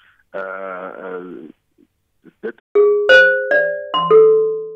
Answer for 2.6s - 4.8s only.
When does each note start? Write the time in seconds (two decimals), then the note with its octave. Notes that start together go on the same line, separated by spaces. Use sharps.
2.75 G#4
3.09 C5
3.51 D5
3.94 C6
4.11 A4